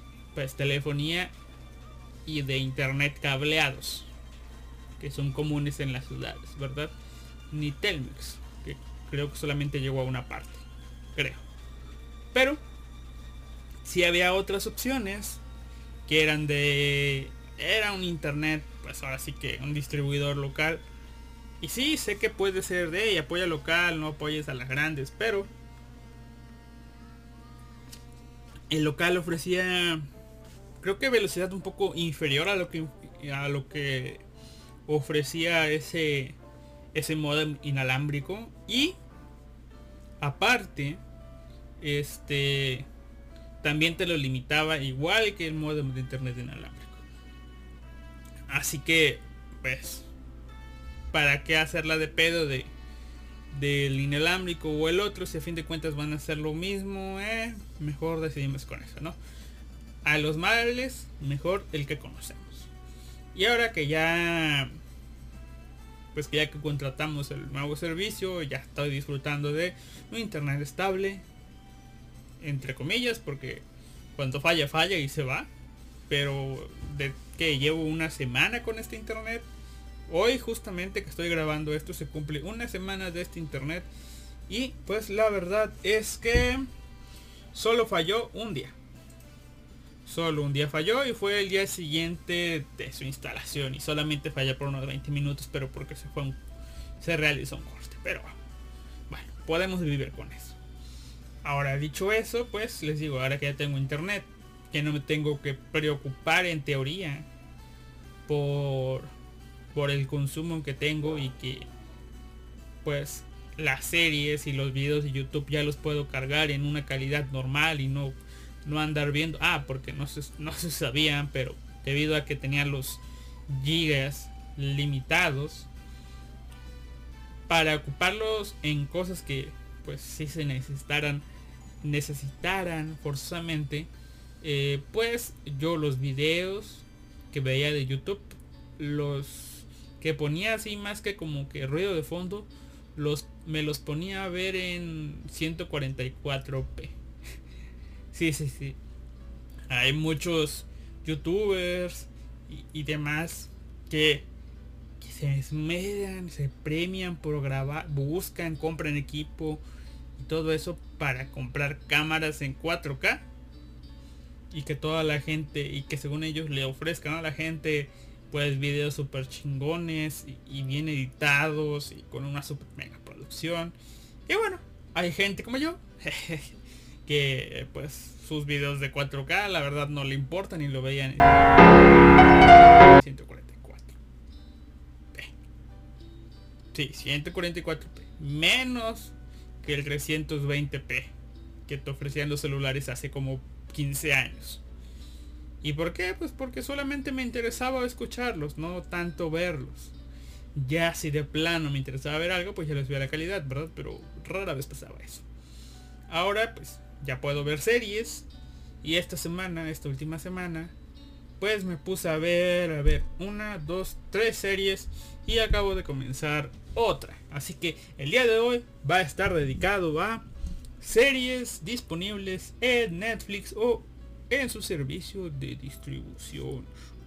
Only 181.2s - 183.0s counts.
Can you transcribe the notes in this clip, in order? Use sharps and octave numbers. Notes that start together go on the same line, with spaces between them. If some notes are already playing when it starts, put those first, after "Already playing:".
Already playing: D#2 C#3 F5
C#2 C#3 F3
F#5
F#5
F5
C#3 F#3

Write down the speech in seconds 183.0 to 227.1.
144 sí 144p menos que el 320p que te ofrecían los celulares hace como 15 años ¿Y por qué? Pues porque solamente me interesaba escucharlos, no tanto verlos. Ya si de plano me interesaba ver algo, pues ya les veía la calidad, ¿verdad? Pero rara vez pasaba eso. Ahora pues ya puedo ver series. Y esta semana, esta última semana, pues me puse a ver, a ver, una, dos, tres series. Y acabo de comenzar otra. Así que el día de hoy va a estar dedicado a series disponibles en Netflix o en su servicio de distribución.